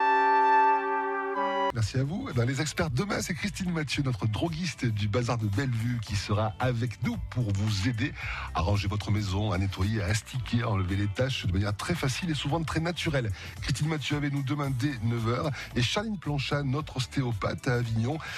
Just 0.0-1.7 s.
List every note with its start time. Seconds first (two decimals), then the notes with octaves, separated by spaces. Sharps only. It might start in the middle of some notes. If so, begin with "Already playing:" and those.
Already playing: C#4 G4 A5
1.36 G3 C#4 G4 B5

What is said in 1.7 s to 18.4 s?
Merci à vous. Dans les experts, demain, c'est Christine Mathieu, notre droguiste du bazar de Bellevue, qui sera avec nous pour vous aider à ranger votre maison, à nettoyer, à astiquer, à enlever les tâches de manière très facile et souvent très naturelle. Christine Mathieu avec nous demain dès 9h et Charline Planchat, notre ostéopathe à Avignon,